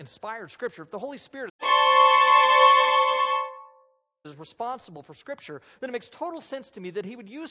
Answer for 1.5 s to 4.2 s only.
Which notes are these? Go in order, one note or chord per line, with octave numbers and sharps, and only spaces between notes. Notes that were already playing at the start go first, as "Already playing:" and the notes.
C5 D5 A5 C6 C#6